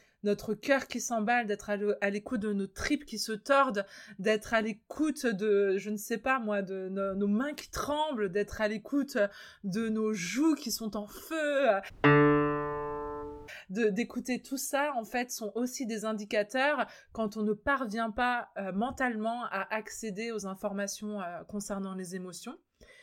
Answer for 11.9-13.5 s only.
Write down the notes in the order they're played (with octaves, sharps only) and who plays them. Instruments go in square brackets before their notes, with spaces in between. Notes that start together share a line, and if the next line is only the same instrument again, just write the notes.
[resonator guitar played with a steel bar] D3